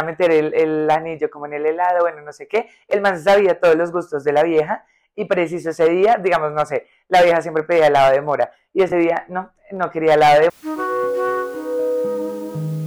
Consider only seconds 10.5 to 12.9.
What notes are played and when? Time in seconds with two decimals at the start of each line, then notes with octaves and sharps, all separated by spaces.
10.63 D#4
10.77 F#4 B4
11.03 C#4
11.15 F#4
11.28 G#4
11.53 D#4 B4
11.79 D#5
12.04 G#3
12.29 G#4
12.54 D#3